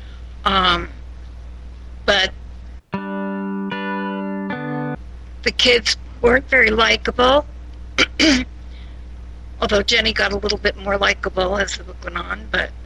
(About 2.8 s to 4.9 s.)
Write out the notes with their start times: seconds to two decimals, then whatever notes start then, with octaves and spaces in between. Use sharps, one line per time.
2.94 G3 D4
3.71 G3 D4 B4
4.50 D3 B3 D4